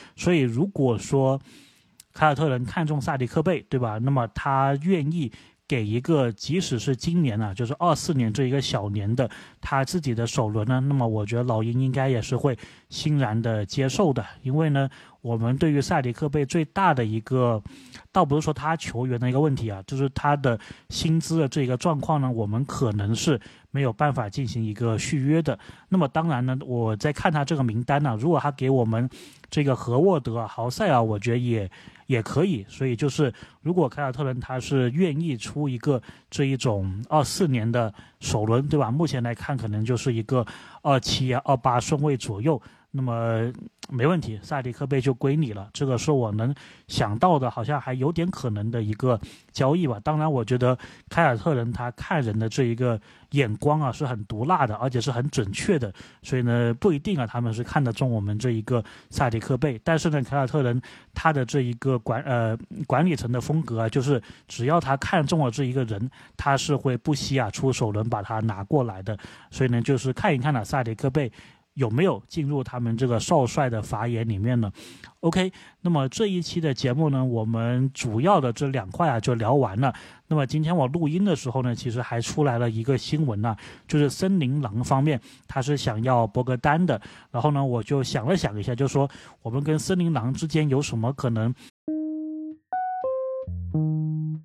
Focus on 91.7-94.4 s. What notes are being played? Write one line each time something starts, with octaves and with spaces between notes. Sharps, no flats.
D#4
F#5
C5
F2
D#3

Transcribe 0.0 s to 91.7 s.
所以如果说凯尔特人看中萨迪克贝，对吧？那么他愿意。给一个，即使是今年呢，就是二四年这一个小年的他自己的首轮呢，那么我觉得老鹰应该也是会欣然的接受的，因为呢，我们对于塞迪克贝最大的一个，倒不是说他球员的一个问题啊，就是他的薪资的这个状况呢，我们可能是没有办法进行一个续约的。那么当然呢，我在看他这个名单呢，如果他给我们这个何沃德、豪塞尔，我觉得也。也可以，所以就是如果凯尔特人他是愿意出一个这一种二四年的首轮，对吧？目前来看，可能就是一个二七、二八顺位左右。那么没问题，萨迪克贝就归你了。这个是我能想到的，好像还有点可能的一个交易吧。当然，我觉得凯尔特人他看人的这一个眼光啊是很毒辣的，而且是很准确的。所以呢，不一定啊，他们是看得中我们这一个萨迪克贝。但是呢，凯尔特人他的这一个管呃管理层的风格啊，就是只要他看中了这一个人，他是会不惜啊出手能把他拿过来的。所以呢，就是看一看呢，萨迪克贝。有没有进入他们这个少帅的法眼里面呢？OK，那么这一期的节目呢，我们主要的这两块啊就聊完了。那么今天我录音的时候呢，其实还出来了一个新闻呢，就是森林狼方面他是想要博格丹的。然后呢，我就想了想一下，就说我们跟森林狼之间有什么可能